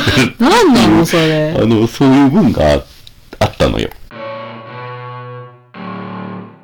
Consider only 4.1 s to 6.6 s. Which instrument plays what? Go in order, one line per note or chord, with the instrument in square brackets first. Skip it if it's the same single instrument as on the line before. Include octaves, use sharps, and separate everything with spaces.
[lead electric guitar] A#2 C#5
B2 B3
A2 F#3